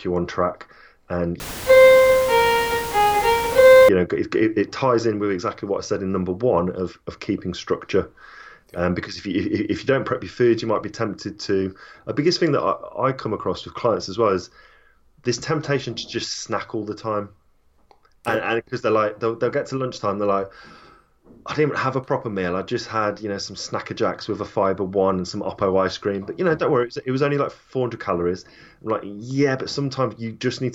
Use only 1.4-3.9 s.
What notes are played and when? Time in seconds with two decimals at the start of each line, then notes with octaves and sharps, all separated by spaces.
1.66 C5
2.29 A#4
2.92 G#4
3.22 A#4
3.54 C5